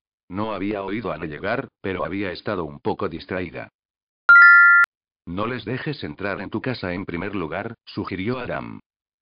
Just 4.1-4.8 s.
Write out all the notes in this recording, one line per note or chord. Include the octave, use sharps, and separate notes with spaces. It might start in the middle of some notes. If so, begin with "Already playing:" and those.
F6
B6
A6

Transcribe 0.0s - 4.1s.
No había oído a llegar, pero había estado un poco distraída.